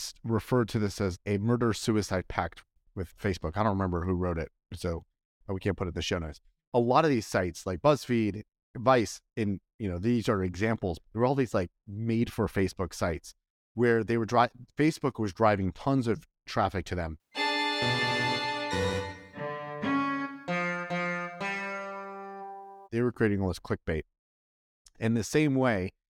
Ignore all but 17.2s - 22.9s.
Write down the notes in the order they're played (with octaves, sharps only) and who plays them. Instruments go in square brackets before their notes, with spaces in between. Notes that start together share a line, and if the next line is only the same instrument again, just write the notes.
[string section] D4 C7 [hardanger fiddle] G#4 A5
[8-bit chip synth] B2
F#2 B4 A#6
[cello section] D3
C#4
[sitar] F3
F3
G3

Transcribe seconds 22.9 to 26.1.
They were creating all this clickbait. In the same way,